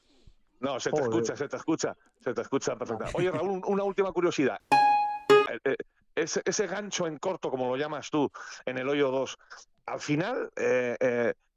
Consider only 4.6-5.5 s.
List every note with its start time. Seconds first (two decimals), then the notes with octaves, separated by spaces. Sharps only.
4.72 G#5
5.30 G#4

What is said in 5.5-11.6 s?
Eh, eh, ese, ese, gancho en corto, como lo llamas tú, en el hoyo 2, al final, eh,